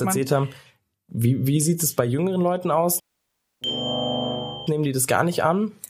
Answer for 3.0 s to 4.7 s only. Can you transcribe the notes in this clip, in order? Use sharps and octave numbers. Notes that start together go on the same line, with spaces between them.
D2 B2 G7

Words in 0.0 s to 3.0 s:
erzählt haben. Wie, wie sieht es bei jüngeren Leuten aus?